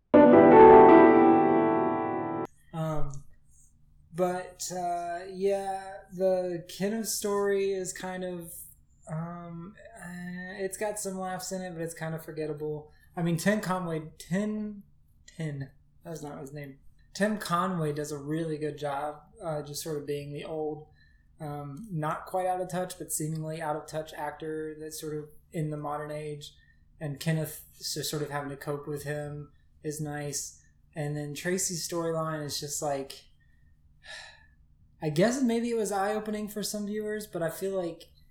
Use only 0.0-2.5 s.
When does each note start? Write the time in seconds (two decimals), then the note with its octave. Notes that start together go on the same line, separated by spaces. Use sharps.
0.14 B3 D4
0.33 E4 G4
0.51 F#4 A4
0.70 E4 G4
0.88 E4 G4